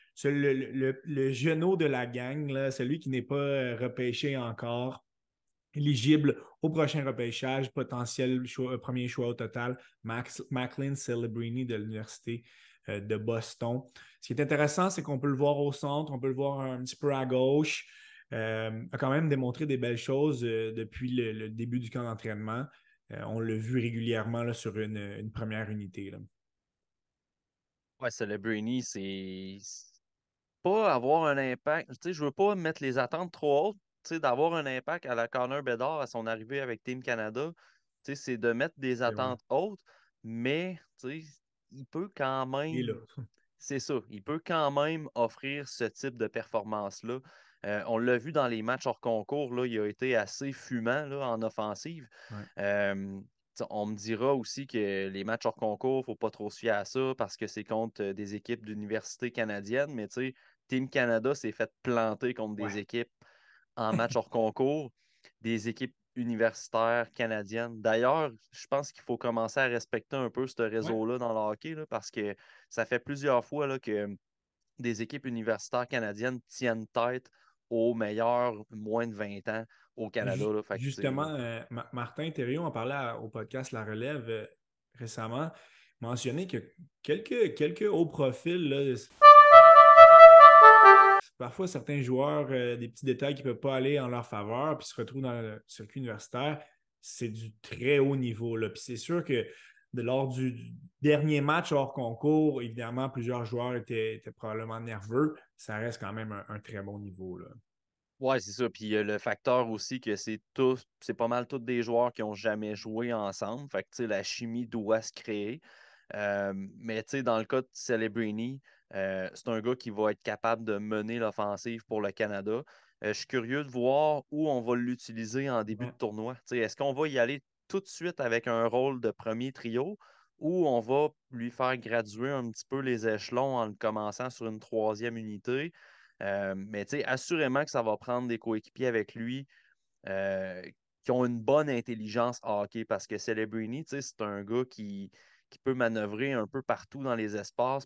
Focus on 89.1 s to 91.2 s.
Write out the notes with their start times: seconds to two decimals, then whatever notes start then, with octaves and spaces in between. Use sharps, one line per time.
89.23 D5
89.52 E5
89.75 D5
89.97 E5
90.19 E5
90.40 D5
90.63 A4
90.84 G4